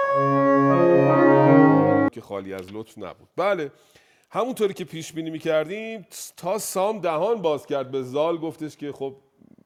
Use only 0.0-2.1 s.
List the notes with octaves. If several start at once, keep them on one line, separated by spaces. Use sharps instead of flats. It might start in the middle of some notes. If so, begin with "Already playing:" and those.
Already playing: C#5
C#3
C#4
C#3
F3 D#5
C#3
C#4 D#4
F4
C#3 D#4
D#3 C#4
G#2
C#4